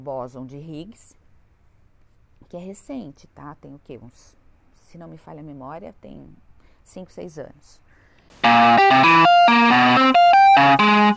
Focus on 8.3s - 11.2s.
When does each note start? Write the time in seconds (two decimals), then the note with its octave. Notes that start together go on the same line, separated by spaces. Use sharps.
8.44 A#2
8.78 G4
8.91 C3
9.04 E3
9.25 F5
9.48 A#3
9.70 B2
9.96 C4
10.15 F5
10.34 G5
10.57 C#3
10.79 G#3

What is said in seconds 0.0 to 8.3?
bóson de Higgs, que é recente, tá? Tem o quê? Uns, se não me falha a memória, tem 5, 6 anos.